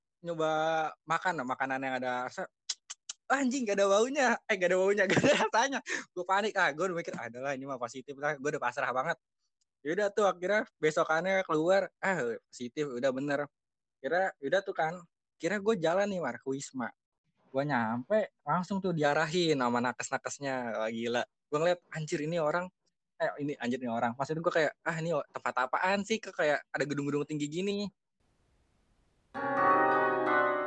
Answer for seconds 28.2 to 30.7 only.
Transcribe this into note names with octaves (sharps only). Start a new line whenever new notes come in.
C3 C#4 A#4
D#4 F#4 G4 A4
D#5
D#4 F#4 G#5
D4 E5 F#5 C6